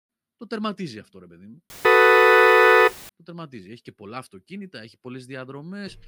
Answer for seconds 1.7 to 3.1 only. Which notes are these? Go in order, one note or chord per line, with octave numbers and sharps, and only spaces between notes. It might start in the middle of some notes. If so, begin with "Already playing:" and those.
F#4 A4 B4 D#6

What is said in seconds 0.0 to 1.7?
το τερματίζει αυτό, ρε παιδί μου.